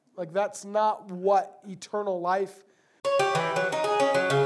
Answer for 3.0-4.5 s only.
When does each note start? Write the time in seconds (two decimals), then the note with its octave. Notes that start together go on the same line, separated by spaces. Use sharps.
3.05 C#5
3.19 G4
3.35 E3
3.56 F#3
3.72 D#4
3.84 G#4
4.00 C#4
4.15 F#3
4.30 C#3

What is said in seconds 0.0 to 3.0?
Like, that's not what eternal life